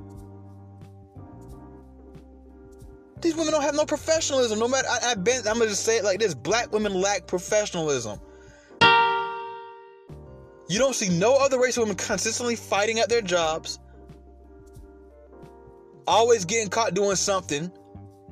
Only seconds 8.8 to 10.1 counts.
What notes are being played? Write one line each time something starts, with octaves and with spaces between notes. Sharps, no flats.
G4 A#4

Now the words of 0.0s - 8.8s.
These women don't have no professionalism. No matter, I, have been, I'm gonna just say it like this: Black women lack professionalism.